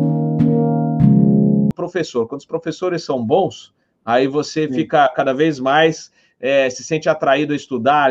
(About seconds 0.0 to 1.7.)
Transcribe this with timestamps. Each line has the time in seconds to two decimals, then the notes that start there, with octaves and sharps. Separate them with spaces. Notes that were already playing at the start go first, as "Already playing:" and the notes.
Already playing: D#3 A#3 C#4
0.39 D#3 A#3 C#4
1.00 C#3 F3 G#3